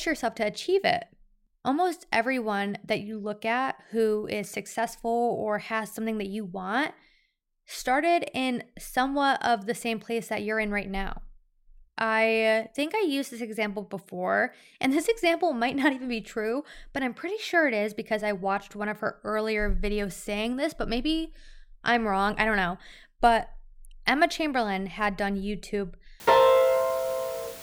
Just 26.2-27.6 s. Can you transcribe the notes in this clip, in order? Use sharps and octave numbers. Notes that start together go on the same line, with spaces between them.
A#4 C5 E5 A5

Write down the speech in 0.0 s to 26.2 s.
yourself to achieve it. Almost everyone that you look at who is successful or has something that you want started in somewhat of the same place that you're in right now. I think I used this example before, and this example might not even be true, but I'm pretty sure it is because I watched one of her earlier videos saying this, but maybe I'm wrong. I don't know. But Emma Chamberlain had done YouTube